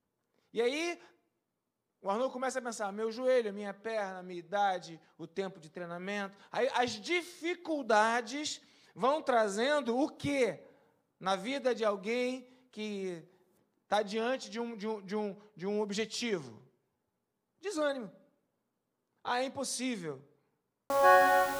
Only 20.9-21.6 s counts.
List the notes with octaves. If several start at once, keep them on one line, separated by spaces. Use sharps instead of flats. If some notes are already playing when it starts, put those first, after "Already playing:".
Already playing: C#4
F#4 G#5
C#4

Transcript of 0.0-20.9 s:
E aí, O Arnold começa a pensar: meu joelho, minha perna, minha idade, o tempo de treinamento. Aí as dificuldades vão trazendo o que na vida de alguém que está diante de um, de, um, de, um, de um objetivo? Desânimo. Ah, é impossível.